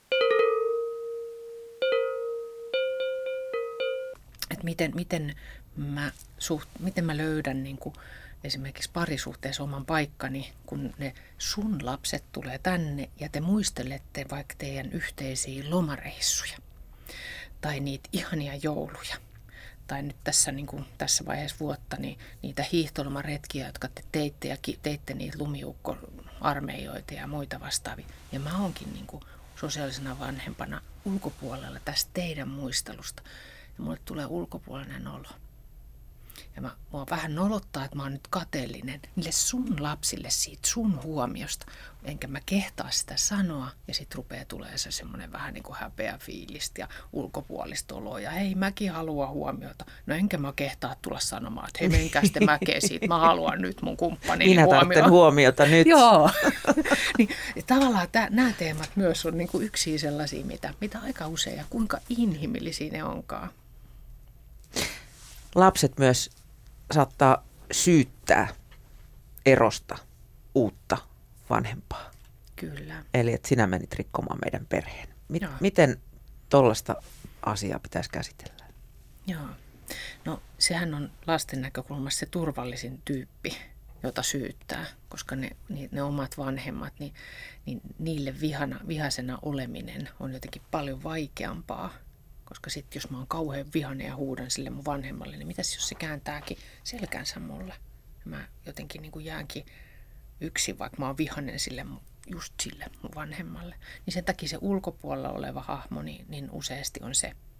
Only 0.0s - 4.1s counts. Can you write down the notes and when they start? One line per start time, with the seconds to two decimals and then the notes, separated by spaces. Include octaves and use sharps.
0.12 C5
0.21 A#4
0.31 A4
0.39 A#4
1.82 C5
1.92 A#4
2.74 C5
3.00 C5
3.26 C5
3.54 A#4
3.80 C5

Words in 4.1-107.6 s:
että miten, miten, mä suht, miten mä löydän niin kuin esimerkiksi parisuhteessa oman paikkani, kun ne sun lapset tulee tänne ja te muistelette vaikka teidän yhteisiä lomareissuja tai niitä ihania jouluja. Tai nyt tässä, niin kuin, tässä vaiheessa vuotta niin niitä hiihtolomaretkiä, jotka te teitte ja teitte niitä lumiukkoarmeijoita ja muita vastaavia. Ja mä oonkin niin kuin, sosiaalisena vanhempana ulkopuolella tästä teidän muistelusta. Ja mulle tulee ulkopuolinen olo. Ja mä, mua vähän nolottaa, että mä oon nyt kateellinen niille sun lapsille siitä sun huomiosta. Enkä mä kehtaa sitä sanoa. Ja sitten rupeaa tulee se semmoinen vähän niin kuin häpeä fiilistä ja ulkopuolista oloa. Ja hei, mäkin haluan huomiota. No enkä mä kehtaa tulla sanomaan, että hei, menkää sitten mäkeä siitä. Mä haluan nyt mun kumppanini Minä huomiota. huomiota nyt. Joo. niin, tavallaan nämä teemat myös on niin kuin yksi sellaisia, mitä, mitä aika usein ja kuinka inhimillisiä ne onkaan lapset myös saattaa syyttää erosta uutta vanhempaa. Kyllä. Eli että sinä menit rikkomaan meidän perheen. Mi- miten tuollaista asiaa pitäisi käsitellä? Joo. No sehän on lasten näkökulmasta se turvallisin tyyppi, jota syyttää, koska ne, ne omat vanhemmat, niin, niin niille vihana, vihasena oleminen on jotenkin paljon vaikeampaa koska sitten jos mä oon kauhean vihane ja huudan sille mun vanhemmalle, niin mitäs jos se kääntääkin selkänsä mulle? Mä jotenkin niin kuin jäänkin yksin, vaikka mä oon vihanen sille just sille mun vanhemmalle. Niin sen takia se ulkopuolella oleva hahmo niin, niin useasti on se,